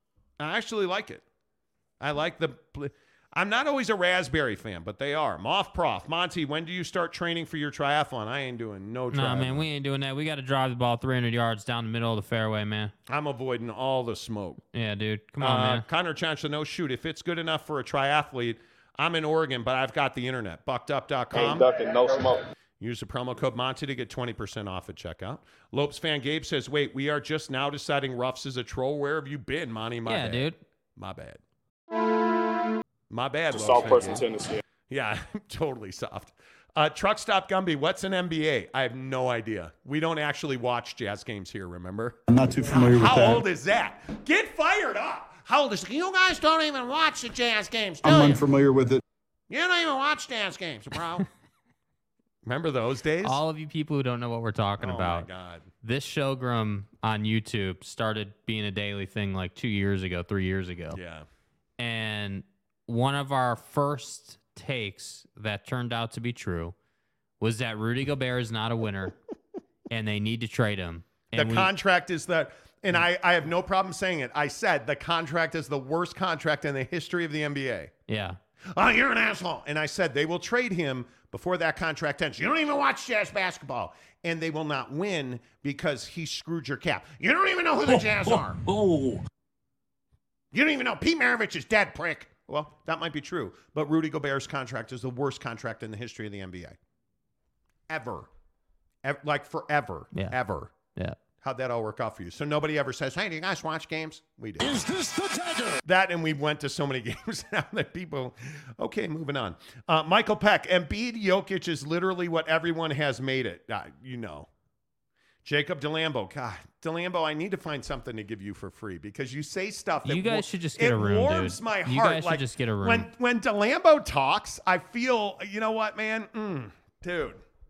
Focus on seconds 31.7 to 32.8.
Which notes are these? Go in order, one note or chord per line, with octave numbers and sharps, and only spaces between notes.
A3 E4 F4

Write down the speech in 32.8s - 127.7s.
My bad. It's soft person Gabe. tendency. Yeah, totally soft. Uh, Truck Stop Gumby, what's an NBA? I have no idea. We don't actually watch jazz games here, remember? I'm not too familiar with How that. How old is that? Get fired up. How old is You guys don't even watch the jazz games, do I'm you? unfamiliar with it. You don't even watch jazz games, bro. Remember those days? All of you people who don't know what we're talking about. Oh, my about. God. This showgram on YouTube started being a daily thing like two years ago, three years ago. Yeah. And one of our first takes that turned out to be true was that Rudy Gobert is not a winner and they need to trade him. the we- contract is the, and I, I have no problem saying it. I said the contract is the worst contract in the history of the NBA. yeah. Oh, you're an asshole. And I said they will trade him before that contract ends. You don't even watch Jazz basketball. And they will not win because he screwed your cap. You don't even know who the Jazz are. Oh, You don't even know Pete Maravich is dead, prick. Well, that might be true. But Rudy Gobert's contract is the worst contract in the history of the NBA. Ever. Ev- like forever. Yeah. Ever. Yeah. How'd that all work out for you? So nobody ever says, hey, do you guys watch games? We do. Is this the dagger? That and we went to so many games now that people. Okay, moving on. Uh, Michael Peck, Embiid Jokic is literally what everyone has made it. Uh, you know. Jacob Delambo, God, Delambo, I need to find something to give you for free because you say stuff that You guys wa- should just get a room, It warms dude. my You heart. guys should just get a room. When when Delambo talks, I feel, you know what, man, Mm, dude,